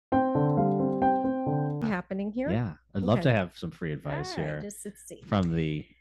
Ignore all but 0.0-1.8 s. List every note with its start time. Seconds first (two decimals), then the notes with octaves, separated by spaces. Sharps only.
0.12 C4 G5
0.35 D3
0.57 G3 F5
0.79 C4
1.02 C4 G5
1.24 C4
1.46 D3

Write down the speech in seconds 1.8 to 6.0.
be happening here Yeah, I'd love to have some free advice All right, here just let's see from the